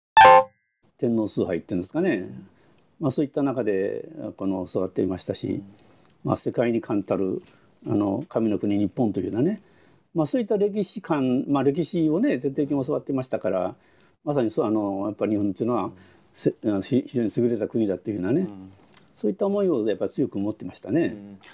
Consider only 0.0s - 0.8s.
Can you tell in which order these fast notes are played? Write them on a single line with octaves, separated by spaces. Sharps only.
A5 G5 C5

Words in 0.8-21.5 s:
天皇崇拝っていうんですかね、まあ、そういった中でこの教わっていましたし、まあ、世界に冠たるあの神の国日本というようなね、まあ、そういった歴史観、まあ、歴史をね徹底的に教わってましたからまさにそうあのやっぱり日本っていうのは非常に優れた国だっていうようなね、うん。そういった思いをやっぱ強く持ってましたね。